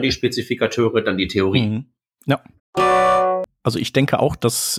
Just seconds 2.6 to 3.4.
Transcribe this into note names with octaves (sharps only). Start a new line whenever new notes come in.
F#3 F#4 B4 D5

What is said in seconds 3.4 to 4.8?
also ich denke auch, dass,